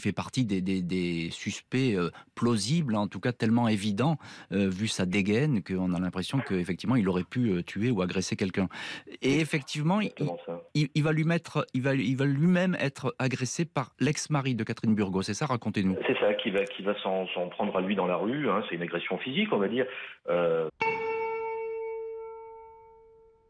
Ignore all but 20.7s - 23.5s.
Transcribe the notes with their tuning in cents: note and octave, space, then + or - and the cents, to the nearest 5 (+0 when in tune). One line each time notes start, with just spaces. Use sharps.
A4 +35